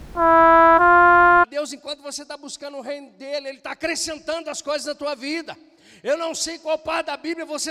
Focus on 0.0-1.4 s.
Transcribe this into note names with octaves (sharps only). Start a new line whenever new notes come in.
E4
F4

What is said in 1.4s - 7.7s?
Deus, enquanto você está buscando o reino dele, Ele está acrescentando as coisas na tua vida. Eu não sei qual parte da Bíblia você